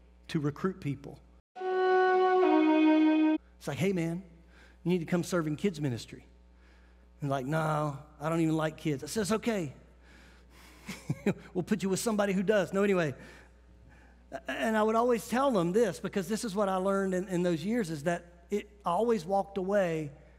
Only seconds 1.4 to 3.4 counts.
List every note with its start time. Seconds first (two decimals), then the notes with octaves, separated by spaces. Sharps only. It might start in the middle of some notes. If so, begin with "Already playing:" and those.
1.62 F#4
2.43 D#4